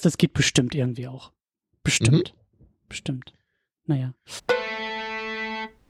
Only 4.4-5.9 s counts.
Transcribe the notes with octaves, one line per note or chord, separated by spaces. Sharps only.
A3 A4 B4 C5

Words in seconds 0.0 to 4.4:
Das geht bestimmt irgendwie auch. Bestimmt. Bestimmt. Naja.